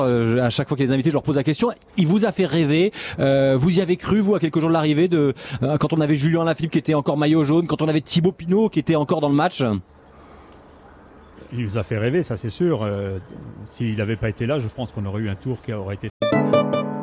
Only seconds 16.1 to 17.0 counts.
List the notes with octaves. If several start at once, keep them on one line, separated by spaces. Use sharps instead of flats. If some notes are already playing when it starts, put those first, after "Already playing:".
D5
D3 G#3 B3 E5
D5
D5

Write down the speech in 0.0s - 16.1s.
euh, à chaque fois qu'il y a des invités, je leur pose la question, il vous a fait rêver, vous y avez cru, vous, à quelques jours de l'arrivée, de quand on avait Julien Lafilippe qui était encore maillot jaune, quand on avait Thibaut Pinot qui était encore dans le match? Il nous a fait rêver, ça c'est sûr. S'il n'avait pas été là, je pense qu'on aurait eu un tour qui aurait été